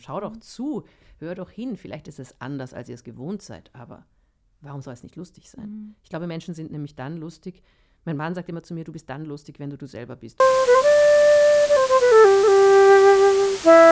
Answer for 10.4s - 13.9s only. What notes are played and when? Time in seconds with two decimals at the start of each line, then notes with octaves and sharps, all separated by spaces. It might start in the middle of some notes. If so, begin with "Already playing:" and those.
Already playing: C5
10.66 B4
10.75 C5
10.83 D5
11.69 D5
11.76 C5
11.89 C5
12.00 B4
12.11 A4
12.24 G4
12.43 A4
12.47 G4
13.64 E4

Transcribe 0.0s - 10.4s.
Schau doch mhm. zu, hör doch hin, vielleicht ist es anders, als ihr es gewohnt seid, aber warum soll es nicht lustig sein? Mhm. Ich glaube, Menschen sind nämlich dann lustig, mein Mann sagt immer zu mir, du bist dann lustig, wenn du du selber bist.